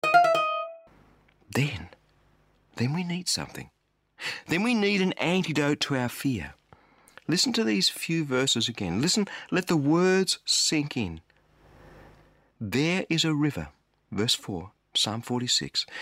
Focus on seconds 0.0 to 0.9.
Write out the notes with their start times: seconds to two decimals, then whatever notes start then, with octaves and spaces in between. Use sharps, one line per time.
0.03 D#5
0.14 F5
0.24 E5
0.35 D#5